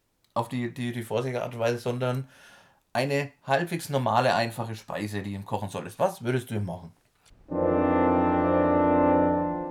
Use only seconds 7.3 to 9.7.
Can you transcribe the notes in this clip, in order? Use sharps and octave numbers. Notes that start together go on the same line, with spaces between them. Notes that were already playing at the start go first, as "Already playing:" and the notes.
F2 D#3 E3 A#3 C4 D4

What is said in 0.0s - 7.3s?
auf die, die, die vorsichtige Art und Weise, sondern eine halbwegs normale, einfache Speise, die ihm kochen solltest. Was würdest du ihm machen?